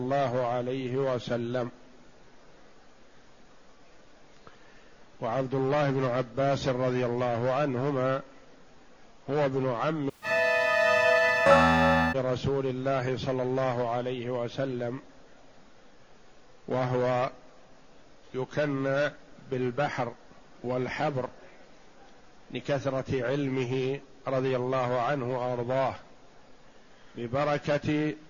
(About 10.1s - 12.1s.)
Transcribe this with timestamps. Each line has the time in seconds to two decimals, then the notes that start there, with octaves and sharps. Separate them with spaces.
10.24 B4 D#5 E5 A5
11.46 E2 C#5 E6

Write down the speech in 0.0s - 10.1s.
الله عليه وسلم. وعبد الله بن عباس رضي الله عنهما هو ابن عم